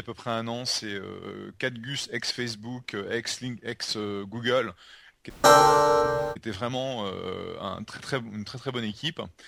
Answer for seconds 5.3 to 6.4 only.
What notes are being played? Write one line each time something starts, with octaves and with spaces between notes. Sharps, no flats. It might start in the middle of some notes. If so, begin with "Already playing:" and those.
D4 A4 A#4 G5 C6